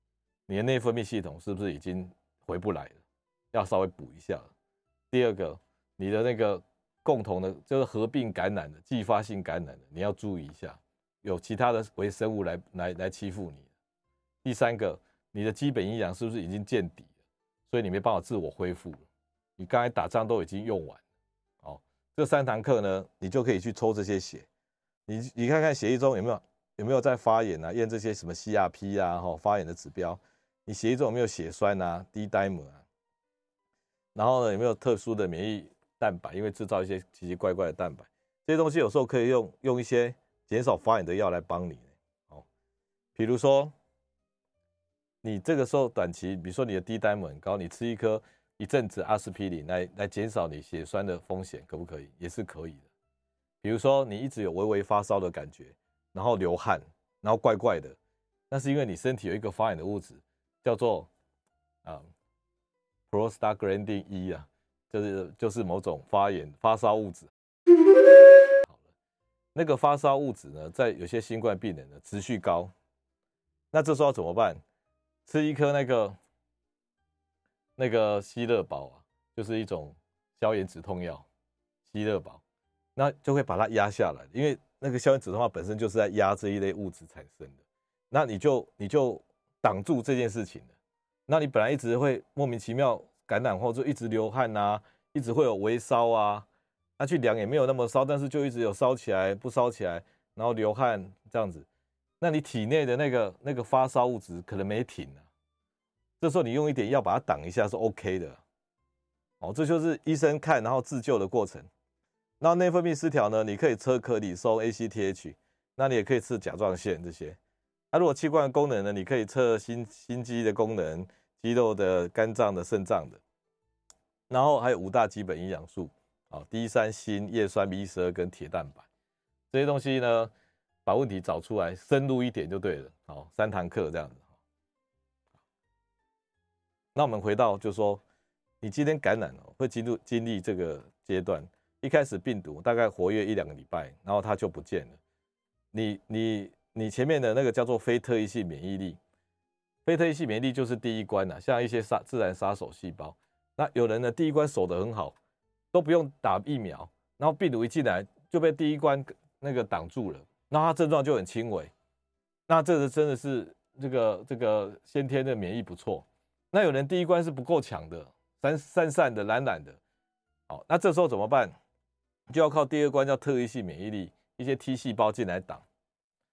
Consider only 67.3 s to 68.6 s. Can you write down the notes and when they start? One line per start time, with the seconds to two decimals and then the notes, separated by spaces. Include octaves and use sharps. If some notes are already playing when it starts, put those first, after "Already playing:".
67.67 F4
67.76 E4
67.85 G4
67.95 C5
68.04 C#5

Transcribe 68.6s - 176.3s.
好了，那个发烧物质呢，在有些新冠病人呢持续高，那这时候怎么办？吃一颗那个那个希乐宝啊，就是一种消炎止痛药，希乐宝，那就会把它压下来，因为那个消炎止痛药本身就是在压这一类物质产生的，那你就你就挡住这件事情了。那你本来一直会莫名其妙。感染后就一直流汗啊，一直会有微烧啊，那去量也没有那么烧，但是就一直有烧起来，不烧起来，然后流汗这样子，那你体内的那个那个发烧物质可能没停啊，这时候你用一点药把它挡一下是 OK 的，哦，这就是医生看然后自救的过程。那内分泌失调呢，你可以测可里收 ACTH，那你也可以测甲状腺这些。那如果器官的功能呢，你可以测心心肌的功能。肌肉的、肝脏的、肾脏的，然后还有五大基本营养素 啊，D 三、锌、叶酸、B 十二跟铁蛋白 这些东西呢，把问题找出来，深入一点就对了。好，三堂课这样子。那我们回到，就说你今天感染了，会进入经历这个阶段。一开始病毒大概活跃一两个礼拜，然后它就不见了。你你你前面的那个叫做非特异性免疫力。非特异性免疫力就是第一关呐，像一些杀自然杀手细胞。那有人呢，第一关守得很好，都不用打疫苗，然后病毒一进来就被第一关那个挡住了，那他症状就很轻微。那这个真的是这个这个先天的免疫不错。那有人第一关是不够强的，散散散的、懒懒的。好，那这时候怎么办？就要靠第二关叫特异性免疫力，一些 T 细胞进来挡。